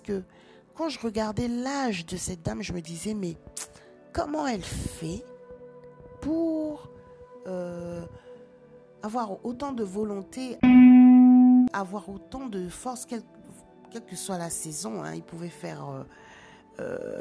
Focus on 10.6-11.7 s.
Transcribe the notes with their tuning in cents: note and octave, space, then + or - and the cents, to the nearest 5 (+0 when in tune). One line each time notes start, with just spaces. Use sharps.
B3 +30